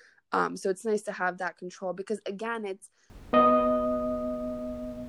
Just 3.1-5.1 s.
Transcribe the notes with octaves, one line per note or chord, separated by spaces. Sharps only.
B3 D#5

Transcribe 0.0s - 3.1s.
Um, so it's nice to have that control because again, it's